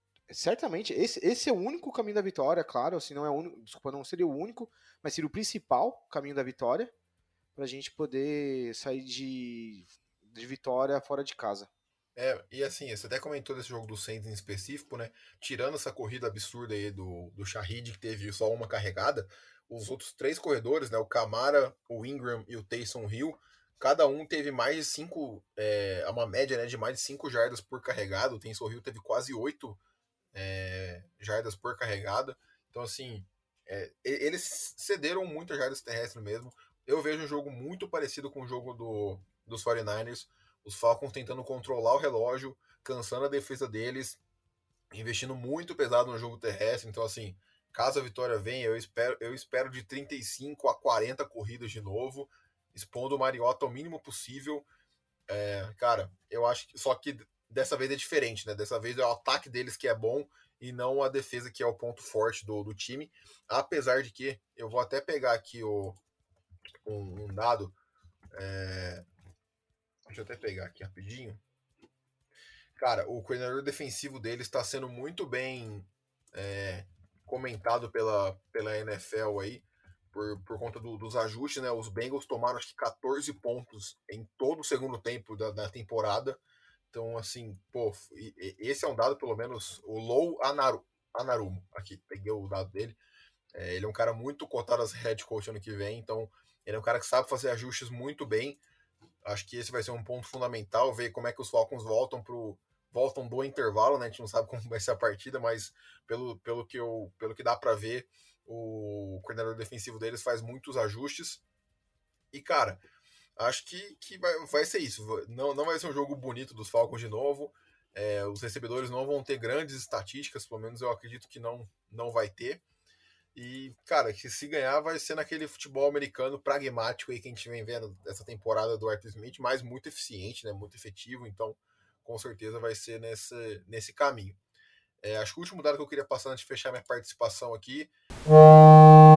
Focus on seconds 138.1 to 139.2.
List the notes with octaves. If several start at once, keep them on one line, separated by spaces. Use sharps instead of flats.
D#3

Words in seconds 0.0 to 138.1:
certamente esse, esse é o único caminho da vitória, claro, assim não é único, desculpa, não seria o único, mas seria o principal caminho da vitória para a gente poder sair de de vitória fora de casa. É, e assim, você até comentou desse jogo do Saints em específico, né? Tirando essa corrida absurda aí do, do Shahid, que teve só uma carregada, os outros três corredores, né? O Camara, o Ingram e o Taysom Hill, cada um teve mais de cinco, é, uma média né, de mais de cinco jardas por carregado. O Taysom Hill teve quase oito é, jardas por carregada. Então, assim, é, eles cederam muitas jardas terrestres mesmo. Eu vejo um jogo muito parecido com o jogo do, dos 49ers, os Falcons tentando controlar o relógio, cansando a defesa deles, investindo muito pesado no jogo terrestre. Então, assim, caso a vitória venha, eu espero, eu espero de 35 a 40 corridas de novo, expondo o Mariota ao mínimo possível. É, cara, eu acho que. Só que dessa vez é diferente, né? Dessa vez é o ataque deles que é bom e não a defesa que é o ponto forte do, do time. Apesar de que eu vou até pegar aqui o, um, um dado. É, Deixa eu até pegar aqui rapidinho. Cara, o coordenador defensivo dele está sendo muito bem é, comentado pela, pela NFL aí, por, por conta do, dos ajustes, né? Os Bengals tomaram acho que 14 pontos em todo o segundo tempo da, da temporada. Então, assim, pô, esse é um dado, pelo menos, o Low Anaru, Anarumo, aqui, peguei o dado dele. É, ele é um cara muito cotado as head coach ano que vem, então ele é um cara que sabe fazer ajustes muito bem. Acho que esse vai ser um ponto fundamental, ver como é que os Falcons voltam pro voltam do intervalo, né? A gente não sabe como vai ser a partida, mas pelo, pelo que eu pelo que dá para ver, o coordenador defensivo deles faz muitos ajustes. E cara, acho que, que vai, vai ser isso. Não, não vai ser um jogo bonito dos Falcons de novo. É, os recebedores não vão ter grandes estatísticas, pelo menos eu acredito que não, não vai ter. E, cara, que se ganhar vai ser naquele futebol americano pragmático aí que a gente vem vendo essa temporada do Arthur Smith, mas muito eficiente, né? Muito efetivo, então com certeza vai ser nesse, nesse caminho. É, acho que o último dado que eu queria passar antes de fechar minha participação aqui